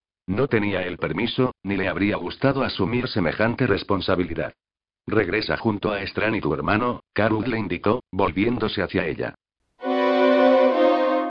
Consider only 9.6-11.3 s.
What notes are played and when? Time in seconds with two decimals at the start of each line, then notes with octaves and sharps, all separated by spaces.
9.84 C4 F#4 B4 C5 D5
10.73 C4 D#4 F4 C5 C#5